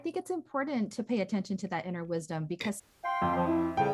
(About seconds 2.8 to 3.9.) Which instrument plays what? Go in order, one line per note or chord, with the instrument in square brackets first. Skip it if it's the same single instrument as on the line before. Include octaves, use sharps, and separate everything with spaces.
[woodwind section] F5 G5 C6
[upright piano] F2
[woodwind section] F3
E4
[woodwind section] F2 C#3 G3 [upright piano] G5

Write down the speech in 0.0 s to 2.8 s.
think it's important to pay attention to that inner wisdom because